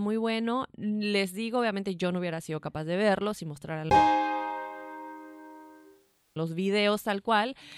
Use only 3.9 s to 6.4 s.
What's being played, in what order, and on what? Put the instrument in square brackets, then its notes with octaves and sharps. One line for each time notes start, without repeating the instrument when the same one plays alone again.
[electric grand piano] D#4 C5 [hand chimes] G4 [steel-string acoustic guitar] G#5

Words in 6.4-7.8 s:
los videos tal cual.